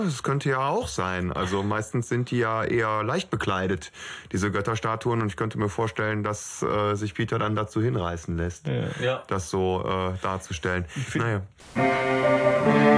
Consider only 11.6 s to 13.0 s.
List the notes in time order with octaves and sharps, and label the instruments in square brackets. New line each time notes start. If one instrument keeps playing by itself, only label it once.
[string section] C3 [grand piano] F5
[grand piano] F5
D5
D5
[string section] D3 [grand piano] A3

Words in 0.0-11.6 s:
Das könnte ja auch sein. Also meistens sind die ja eher leicht bekleidet, diese Götterstatuen. Und ich könnte mir vorstellen, dass äh, sich Peter dann dazu hinreißen lässt, Ja. das so äh, darzustellen. Naja.